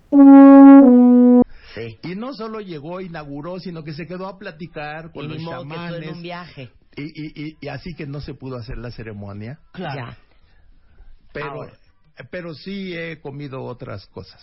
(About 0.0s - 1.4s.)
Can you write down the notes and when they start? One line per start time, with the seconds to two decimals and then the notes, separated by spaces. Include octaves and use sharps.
0.14 C#4
0.82 B3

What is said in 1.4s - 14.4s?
Sí. Y no solo llegó, inauguró, sino que se quedó a platicar con Y los modo que chamanes. en un viaje. Y, y, y, y así que no se pudo hacer la ceremonia. Ya. Pero, Ahora. Pero sí he comido otras cosas.